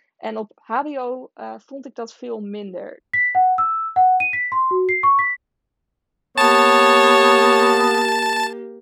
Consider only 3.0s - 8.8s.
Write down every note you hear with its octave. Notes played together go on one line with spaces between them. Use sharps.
B6
F#5
E6
F#5
D#7
B6
C6
F#4
C7
C#6
B6
A#3 B3 G4 C#5 A5